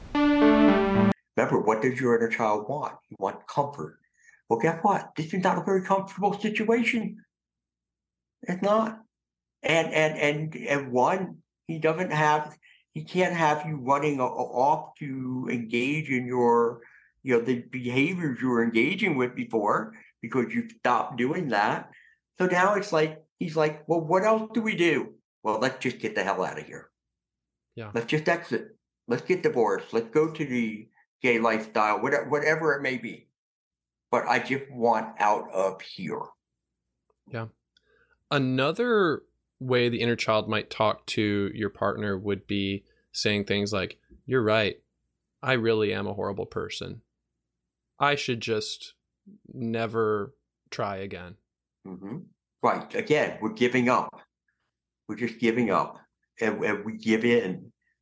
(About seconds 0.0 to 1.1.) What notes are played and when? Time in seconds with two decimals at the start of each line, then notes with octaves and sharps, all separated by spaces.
0.15 D4
0.42 A3
0.68 G3
0.95 A2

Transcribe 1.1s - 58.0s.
remember, what does your inner child want? You want comfort. Well, guess what? This is not a very comfortable situation. It's not. And, and, and, and one, he doesn't have, he can't have you running off to engage in your, you know, the behaviors you were engaging with before because you stopped doing that. So now it's like, he's like, well, what else do we do? Well, let's just get the hell out of here. Yeah. Let's just exit. Let's get divorced. Let's go to the gay lifestyle, whatever, whatever it may be. But I just want out of here. Yeah. Another way the inner child might talk to your partner would be saying things like, You're right. I really am a horrible person. I should just never try again. hmm Right. Again, we're giving up. We're just giving up. And, and we give in